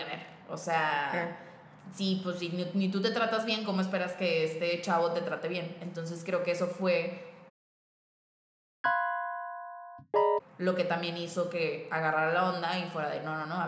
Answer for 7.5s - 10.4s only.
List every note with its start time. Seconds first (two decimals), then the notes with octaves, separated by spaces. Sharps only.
8.84 F5 B5 C6 F#6 G#6
10.14 G#4 D5 D#5 A#5 B5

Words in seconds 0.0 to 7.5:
a ver, o sea, sí, pues si ni, tú te tratas bien, ¿cómo esperas que este chavo te trate bien? Entonces creo que eso fue